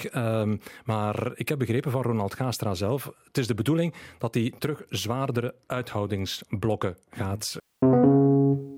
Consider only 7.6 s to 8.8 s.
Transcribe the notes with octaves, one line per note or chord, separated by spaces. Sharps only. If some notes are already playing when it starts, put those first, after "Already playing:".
C3
B3
C#3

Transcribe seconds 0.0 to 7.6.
Ehm, maar ik heb begrepen van Ronald Gaastra zelf. Het is de bedoeling dat hij terug zwaardere uithoudingsblokken gaat.